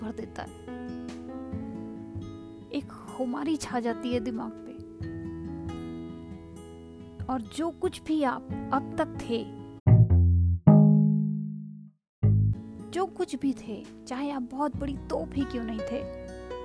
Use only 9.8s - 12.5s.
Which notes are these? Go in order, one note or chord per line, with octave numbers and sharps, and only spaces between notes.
A1 B2
F2
D#3 G#3
G#1